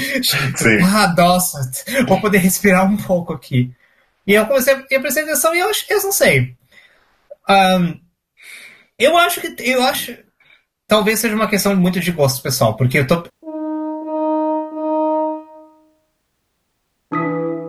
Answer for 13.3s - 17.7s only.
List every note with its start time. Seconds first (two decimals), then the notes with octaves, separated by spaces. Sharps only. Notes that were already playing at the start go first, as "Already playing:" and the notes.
13.44 D#4
14.03 D#4
14.72 D#4
17.12 E3 D4 D#6 B6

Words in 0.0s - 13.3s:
Sim. Ah, nossa, vou poder respirar um pouco aqui. E eu comecei a prestar atenção e eu, eu não sei. Um, eu acho que. Eu acho. Talvez seja uma questão muito de gosto pessoal, porque eu tô.